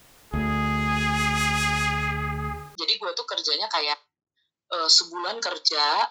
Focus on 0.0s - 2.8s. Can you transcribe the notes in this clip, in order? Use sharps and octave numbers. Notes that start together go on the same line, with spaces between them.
D2 G#4